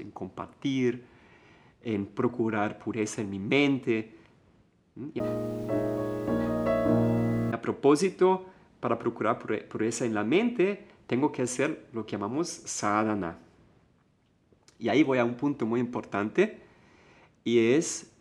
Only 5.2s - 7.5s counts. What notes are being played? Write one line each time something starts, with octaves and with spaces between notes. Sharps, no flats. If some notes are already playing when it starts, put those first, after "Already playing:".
Already playing: A#2 G#3 D#4 D#5
A#2 G#3 D#4 C#5 E5
C#5
A#1 A#2 A#3 D#4 C#5
D#5
C#5 E5
A#1 A#2 A#3 D#4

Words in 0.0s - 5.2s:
en compartir, en procurar pureza en mi mente. Y